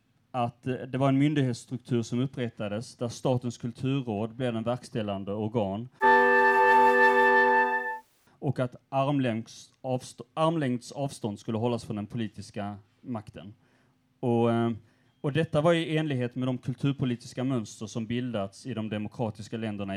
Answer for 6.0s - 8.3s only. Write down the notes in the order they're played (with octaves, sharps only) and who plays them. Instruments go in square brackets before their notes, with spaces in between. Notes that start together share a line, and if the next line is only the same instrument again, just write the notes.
[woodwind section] B3 G4 A5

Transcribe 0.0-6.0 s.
att eh, det var en myndighetsstruktur som upprättades där Statens kulturråd blev den verkställande organ